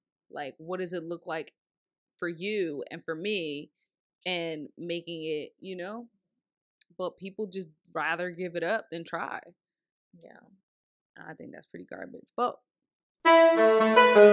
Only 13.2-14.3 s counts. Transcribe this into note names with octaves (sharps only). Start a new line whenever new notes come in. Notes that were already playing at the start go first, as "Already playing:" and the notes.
E4
A3
A3
B4
G#3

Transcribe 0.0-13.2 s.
Like, what does it look like for you and for me, and making it, you know? But people just rather give it up than try. Yeah. I think that's pretty garbage. But